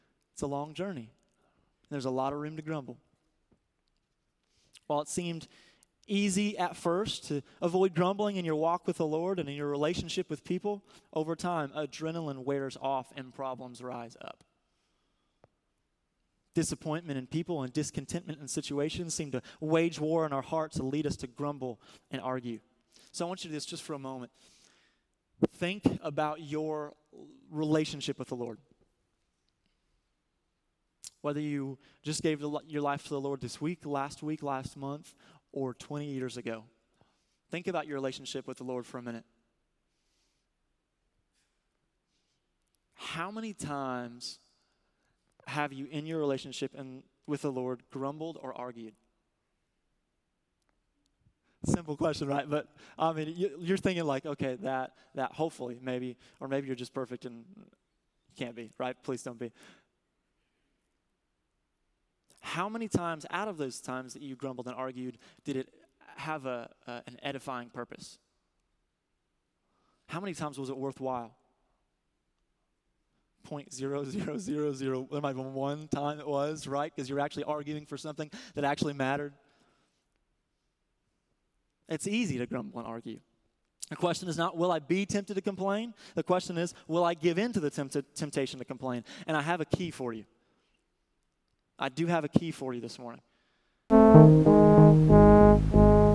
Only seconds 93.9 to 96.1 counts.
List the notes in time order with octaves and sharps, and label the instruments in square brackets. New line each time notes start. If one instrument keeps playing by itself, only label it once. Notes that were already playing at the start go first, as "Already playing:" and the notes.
Already playing: [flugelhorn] A3 [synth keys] C4
[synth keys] D#3
[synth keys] D#3 [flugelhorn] G#3
[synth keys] D#3
[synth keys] G#1 [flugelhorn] G#3
[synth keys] G#1
[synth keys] G#1 [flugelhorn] G#3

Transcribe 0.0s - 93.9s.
It's a long journey. There's a lot of room to grumble. While it seemed easy at first to avoid grumbling in your walk with the Lord and in your relationship with people, over time, adrenaline wears off and problems rise up. Disappointment in people and discontentment in situations seem to wage war in our hearts to lead us to grumble and argue. So I want you to do this just for a moment. Think about your relationship with the Lord whether you just gave your life to the Lord this week, last week, last month, or 20 years ago. Think about your relationship with the Lord for a minute. How many times have you, in your relationship and with the Lord, grumbled or argued? Simple question, right? But I mean, you're thinking like, okay, that, that, hopefully, maybe, or maybe you're just perfect and can't be, right? Please don't be. How many times out of those times that you grumbled and argued did it have a, an edifying purpose? How many times was it worthwhile? Point zero zero zero zero. There might have been one time it was, right? Because you're actually arguing for something that actually mattered. It's easy to grumble and argue. The question is not, will I be tempted to complain? The question is, will I give in to the tempt- temptation to complain? And I have a key for you. I do have a key for you this morning.